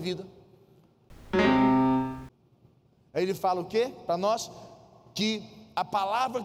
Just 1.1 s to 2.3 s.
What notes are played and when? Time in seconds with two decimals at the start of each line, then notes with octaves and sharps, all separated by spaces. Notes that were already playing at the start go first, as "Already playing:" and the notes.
1.33 F#3
1.39 G#3
1.44 C3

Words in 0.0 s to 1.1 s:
vida.